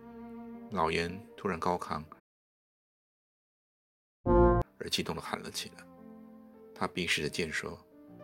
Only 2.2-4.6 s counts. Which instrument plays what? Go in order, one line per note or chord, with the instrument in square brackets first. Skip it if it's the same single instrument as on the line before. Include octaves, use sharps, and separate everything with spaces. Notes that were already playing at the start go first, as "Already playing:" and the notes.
[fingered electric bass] A1 A#2 [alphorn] F3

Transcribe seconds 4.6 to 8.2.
而激动地喊了起来。他鄙视着剑说